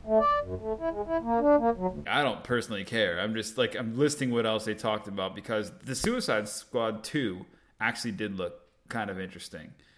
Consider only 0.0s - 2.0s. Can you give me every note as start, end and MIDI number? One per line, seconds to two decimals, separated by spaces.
0.07 0.19 57
0.19 0.39 74
0.41 0.54 42
0.59 0.73 57
0.79 0.89 64
0.92 1.01 56
1.06 1.17 64
1.22 1.39 58
1.40 1.56 62
1.59 1.70 58
1.77 1.86 54
1.91 1.99 38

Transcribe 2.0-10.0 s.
I don't personally care. I'm just like I'm listing what else they talked about because the Suicide Squad two actually did look kind of interesting